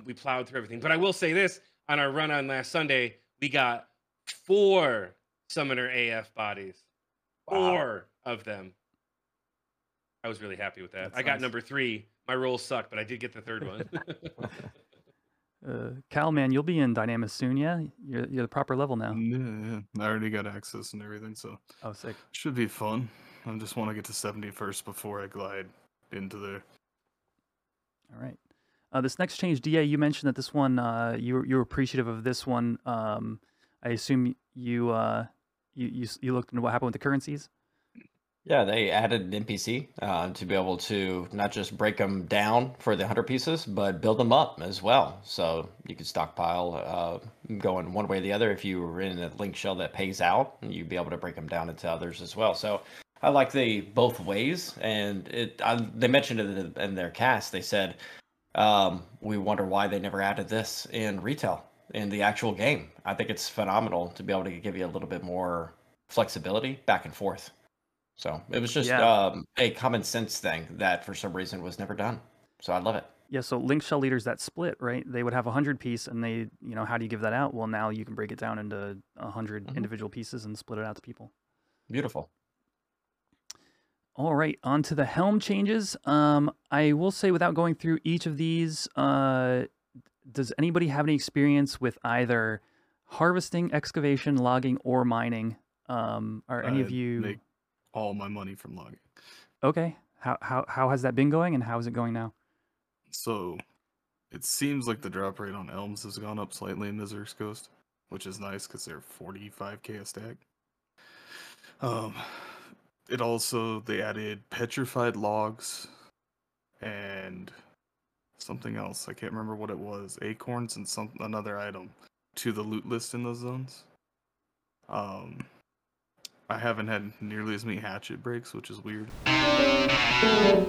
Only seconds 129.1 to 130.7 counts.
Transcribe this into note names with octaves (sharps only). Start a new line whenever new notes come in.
C3 D#4
D4
C#4
C3
B2
A#2
B2
A3
G#3
G3
F#3